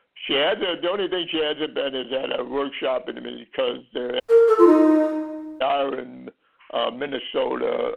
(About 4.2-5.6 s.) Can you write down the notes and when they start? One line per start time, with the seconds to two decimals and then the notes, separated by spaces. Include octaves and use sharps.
4.29 A#4
4.47 A4
4.58 F4
4.66 D#4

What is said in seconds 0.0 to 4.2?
She had the only thing she hasn't been is at a workshop in because they